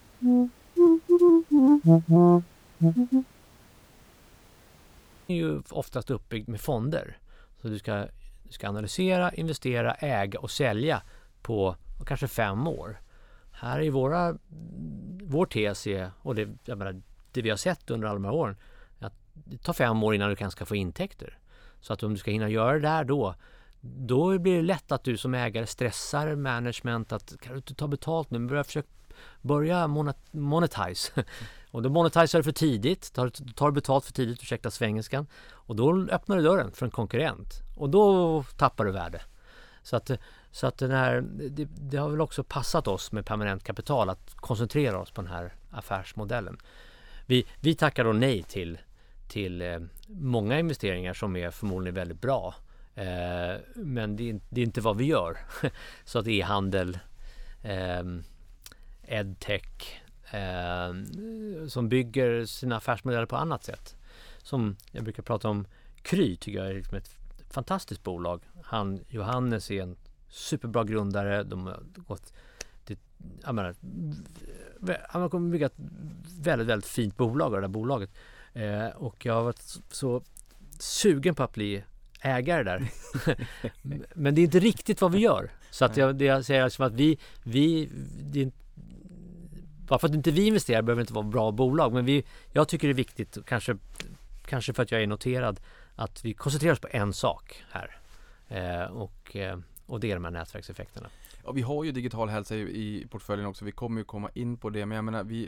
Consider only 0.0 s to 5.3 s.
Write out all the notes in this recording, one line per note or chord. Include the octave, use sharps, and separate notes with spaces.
B3
F4
E4
F4
F4
E4
D4
C4
D4
E3
E3
F3
E3
B3
C4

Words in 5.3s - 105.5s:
är ju oftast uppbyggd med fonder. Så du ska, du ska analysera, investera, äga och sälja på kanske fem år. Här är våra, vår tes är, och det, jag menar, det vi har sett under alla de här åren, att det tar fem år innan du kan ska få intäkter. Så att om du ska hinna göra det där då, då blir det lätt att du som ägare stressar management att kan du inte ta betalt men börja försöka börja monetize. och då monetiserar du för tidigt, tar, tar betalt för tidigt, ursäkta svengelskan. Och då öppnar du dörren för en konkurrent. Och då tappar du värde. Så att, så att den här, det, det, har väl också passat oss med permanent kapital att koncentrera oss på den här affärsmodellen. Vi, vi tackar då nej till, till eh, många investeringar som är förmodligen väldigt bra. Eh, men det, det, är inte vad vi gör. så att e-handel, eh, edtech, eh, som bygger sina affärsmodeller på annat sätt. Som jag brukar prata om Kry tycker jag är liksom ett fantastiskt bolag. Han, Johannes är en superbra grundare. De har gått till, jag menar, han har bygga ett väldigt, väldigt fint bolag av det där bolaget. Eh, och jag har varit så sugen på att bli ägare där. Men det är inte riktigt vad vi gör. Så att jag, det jag säger liksom att vi, vi det, bara för att inte vi investerar behöver det inte vara bra bolag. Men vi, jag tycker det är viktigt, kanske, kanske för att jag är noterad, att vi koncentrerar oss på en sak här. Eh, och, eh, och det är de här nätverkseffekterna. Ja, vi har ju digital hälsa i, i portföljen också. Vi kommer ju komma in på det. Men jag menar, vi